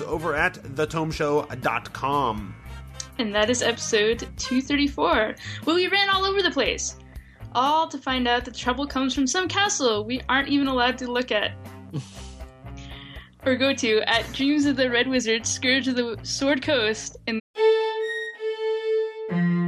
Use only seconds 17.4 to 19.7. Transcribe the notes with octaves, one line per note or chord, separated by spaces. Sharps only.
A4
A#6
A4
F3